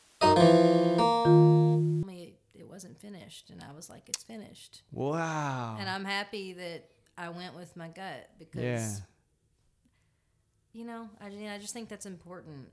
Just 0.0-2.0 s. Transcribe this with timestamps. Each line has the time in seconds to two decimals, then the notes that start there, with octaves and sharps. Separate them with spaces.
0.21 F#2 D#4 D#5
0.36 E3 F3
0.99 A#3
1.25 D#3 F4